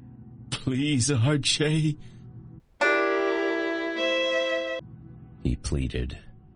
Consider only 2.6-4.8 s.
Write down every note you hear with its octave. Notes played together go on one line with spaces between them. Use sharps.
D4 E4 G4 A#4
C5 E5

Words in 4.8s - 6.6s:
He pleaded.